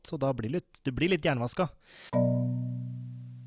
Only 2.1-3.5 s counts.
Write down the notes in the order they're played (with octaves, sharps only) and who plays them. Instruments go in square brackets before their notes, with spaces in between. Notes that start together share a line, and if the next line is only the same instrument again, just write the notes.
[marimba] B2 F#3 B3 D5 D#5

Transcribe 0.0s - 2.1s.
Så da blir litt, du blir litt jernvaska.